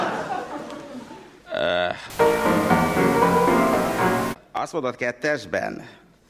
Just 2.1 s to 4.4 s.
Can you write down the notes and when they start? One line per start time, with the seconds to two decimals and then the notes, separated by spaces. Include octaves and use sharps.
2.19 A1 A#4
2.45 G#2 F3
2.70 E2
2.96 C#3 F#3 A#3
3.15 A#4
3.22 F2 B4
3.35 A#4
3.47 C3 F3 A#3 F4
3.60 E4
3.73 B1
3.98 A#2 F#3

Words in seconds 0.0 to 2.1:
Uh,